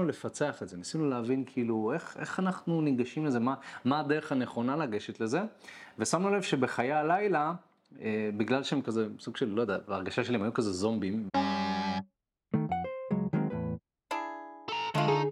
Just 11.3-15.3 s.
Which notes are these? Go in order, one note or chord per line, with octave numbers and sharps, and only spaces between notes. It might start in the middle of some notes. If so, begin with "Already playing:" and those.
F#2 G3 C#4
D#3 A3
F2 F#5
C5
C#2 F#3 G#3
D#3 F#3 G#3 A#3 C4
E2 A2 B4
D4 E4 G#4
A4 A#5
D3 G#3 A3 F4
D#4 G#4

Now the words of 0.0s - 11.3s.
לפצח את זה, ניסינו להבין כאילו איך, איך אנחנו ניגשים לזה, מה, מה הדרך הנכונה לגשת לזה, ושמנו לב שבחיי הלילה, אה, בגלל שהם כזה, סוג של, לא יודע, ההרגשה שלי הם היו כזה זומבים